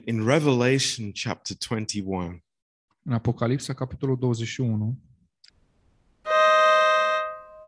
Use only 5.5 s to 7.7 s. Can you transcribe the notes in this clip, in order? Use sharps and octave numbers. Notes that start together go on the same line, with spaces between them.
C5 D#5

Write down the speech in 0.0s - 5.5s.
in Revelation chapter 21, În Apocalipsa, capitolul 21,